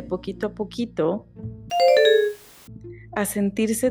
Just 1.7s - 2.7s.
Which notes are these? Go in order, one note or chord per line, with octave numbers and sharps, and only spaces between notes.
F5
C5
D5
A4
G#4